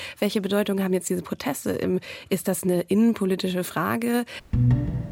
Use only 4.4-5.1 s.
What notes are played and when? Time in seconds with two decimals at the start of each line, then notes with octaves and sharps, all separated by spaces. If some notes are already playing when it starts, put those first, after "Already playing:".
4.53 B2
4.71 D3
4.87 E3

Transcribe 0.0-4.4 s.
Welche Bedeutung haben jetzt diese Proteste? Ist das eine innenpolitische Frage,